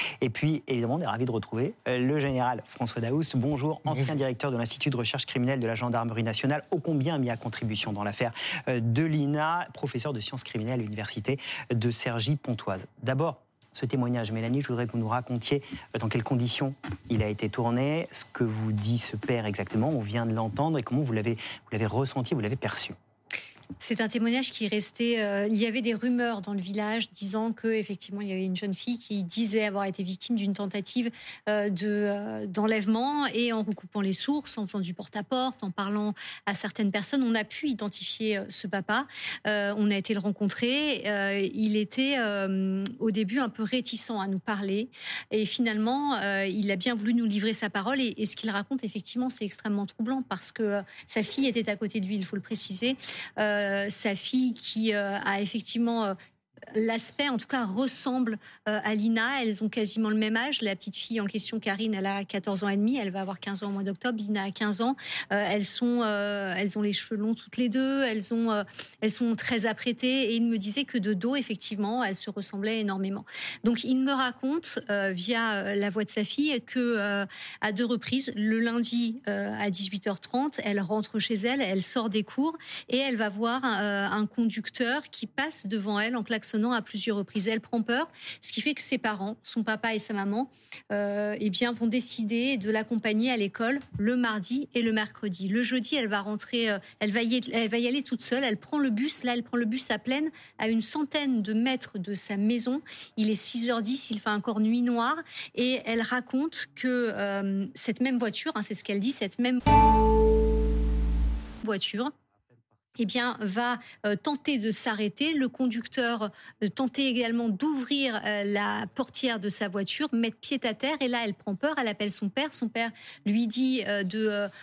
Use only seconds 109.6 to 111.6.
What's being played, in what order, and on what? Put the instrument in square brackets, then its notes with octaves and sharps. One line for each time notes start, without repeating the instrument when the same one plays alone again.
[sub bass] A1 [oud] A3 D4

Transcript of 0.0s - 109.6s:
Et puis, évidemment, on est ravi de retrouver euh, le général François Daoust. Bonjour, ancien directeur de l'Institut de recherche criminelle de la gendarmerie nationale, ô combien mis à contribution dans l'affaire euh, de l'INA, professeur de sciences criminelles à l'université de Cergy-Pontoise. D'abord, ce témoignage, Mélanie, je voudrais que vous nous racontiez euh, dans quelles conditions il a été tourné, ce que vous dit ce père exactement, on vient de l'entendre, et comment vous l'avez, vous l'avez ressenti, vous l'avez perçu. C'est un témoignage qui restait. Euh, il y avait des rumeurs dans le village disant que effectivement il y avait une jeune fille qui disait avoir été victime d'une tentative euh, euh, d'enlèvement et en recoupant les sources, en faisant du porte-à-porte, en parlant à certaines personnes, on a pu identifier ce papa. on a été le rencontrer. il était au début un peu réticent à nous parler et finalement il a bien voulu nous livrer sa parole et, ce qu'il raconte effectivement c'est extrêmement troublant parce que sa fille était à côté de lui, il faut le préciser. Euh, sa fille qui euh, a effectivement euh, l'aspect, en tout cas, ressemble euh, à Lina. Elles ont quasiment le même âge. La petite fille en question, Karine, elle a 14 ans et demi. Elle va avoir 15 ans au mois d'octobre. Lina a 15 ans. Euh, elles sont, euh, elles ont les cheveux longs toutes les deux. Elles ont, elles sont très apprêtées. Et il me disait que de dos, effectivement, elles se ressemblaient énormément. Donc, il me raconte via la voix de sa fille que à deux reprises, le lundi à 18h30, elle rentre chez elle, elle sort des cours et elle va voir un conducteur qui passe devant elle en klaxonnant à plusieurs reprises. Elle prend peur, ce qui fait que ses parents, son papa et sa maman, euh, eh bien, vont décider de l'accompagner à l'école le mardi et le mercredi. Le jeudi, elle va rentrer, euh, elle va, y, elle va y aller toute seule. Elle prend le bus. Là, elle prend le bus à pleine, à une centaine de mètres de sa maison. Il est 6h10, il fait encore nuit noire, et elle raconte que euh, cette même voiture, hein, c'est ce qu'elle dit, cette même